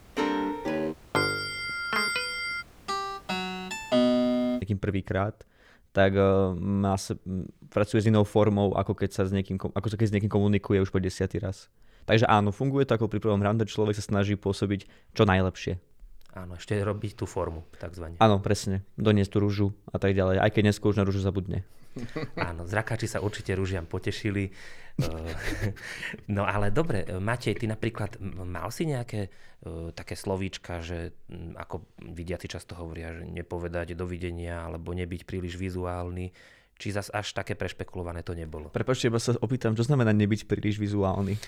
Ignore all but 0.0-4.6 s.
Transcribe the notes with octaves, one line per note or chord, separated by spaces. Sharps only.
G3 A#3 C4 D4 A4 A#4
D#2 G4 B4 C#5
G1 D3 F6 C7
G#3 A3 F6 C7
B4
G4
F#3
A5
B2